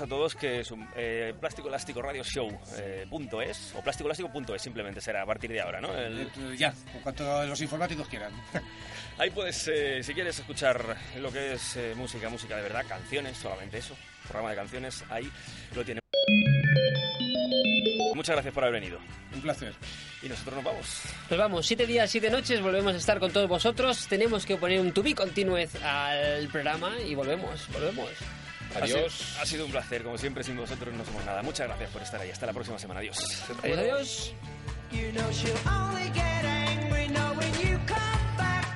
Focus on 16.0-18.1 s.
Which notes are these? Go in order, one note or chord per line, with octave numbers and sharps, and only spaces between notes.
C#5
G#3
C#3
D3
C5
A5
B3
D#5
C5
A3
A4
F#5